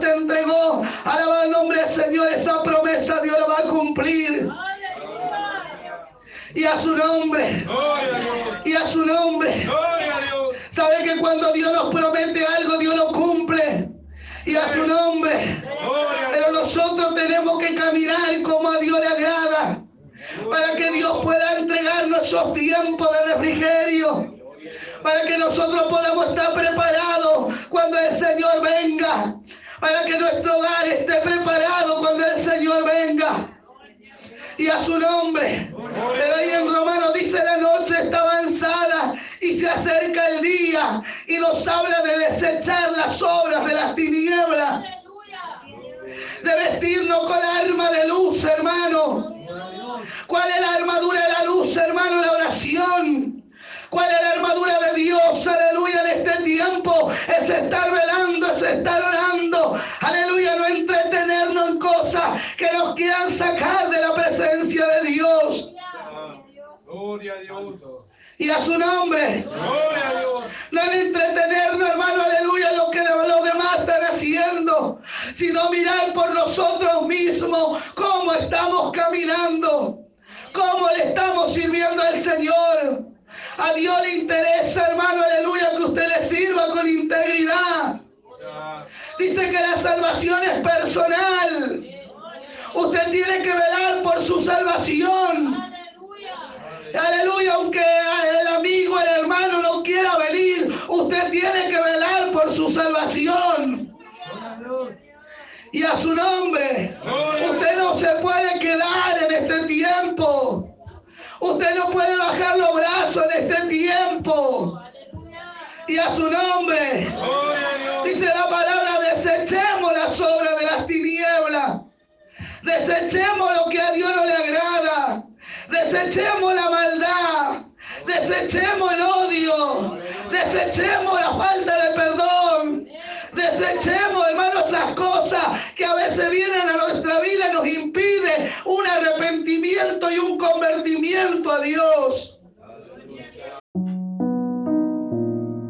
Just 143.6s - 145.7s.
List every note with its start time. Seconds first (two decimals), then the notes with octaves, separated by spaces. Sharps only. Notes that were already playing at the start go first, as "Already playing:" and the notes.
143.75 F#3
144.20 B3
144.66 D#4
145.11 A#2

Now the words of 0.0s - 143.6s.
te entregó. Alaba el nombre del Señor. Esa promesa Dios la va a cumplir. Y a su nombre. Y a su nombre. ¿Sabe que cuando Dios nos promete algo? Y a su nombre. Pero nosotros tenemos que caminar como a Dios le agrada. Para que Dios pueda entregarnos esos tiempos de refrigerio. Para que nosotros podamos estar preparados cuando el Señor venga. Para que nuestro hogar esté preparado cuando el Señor venga. Y a su nombre. Pero ahí en Romano dice la noche está avanzada y se acerca el día. Y nos habla de desechar las obras de las tinieblas. De vestirnos con arma de luz, hermano. ¿Cuál es la armadura de la luz, hermano? La oración. ¿Cuál es la armadura de Dios? Aleluya, en este tiempo es estar velando, es estar orando. Aleluya, no entretenernos en cosas que nos quieran sacar de la presencia de Dios. Gloria a Dios. Y a su nombre. Gloria a Dios. No en entretenernos, hermano, aleluya, lo que los demás están haciendo, sino mirar por nosotros mismos cómo estamos caminando, cómo le estamos sirviendo al Señor. A Dios le interesa, hermano, aleluya, que usted le sirva con integridad. Dice que la salvación es personal. Usted tiene que velar por su salvación. Aleluya, aunque el amigo, el hermano no quiera venir, usted tiene que velar por su salvación. Y a su nombre, usted no se puede quedar en este tiempo. Usted no puede bajar los brazos en este tiempo. Y a su nombre, dice la palabra, desechemos las obras de las tinieblas. Desechemos lo que a Dios no le agrada. Desechemos la maldad. Desechemos el odio. Desechemos la falta de perdón. Desechemos, hermano, esas cosas que a veces vienen a nuestra vida y nos impide un arrepentimiento y un convertimiento a Dios.